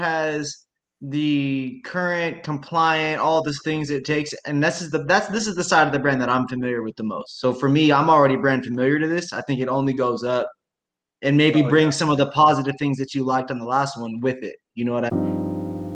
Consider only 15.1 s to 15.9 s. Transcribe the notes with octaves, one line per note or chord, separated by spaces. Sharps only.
G2 F3 C4 D#4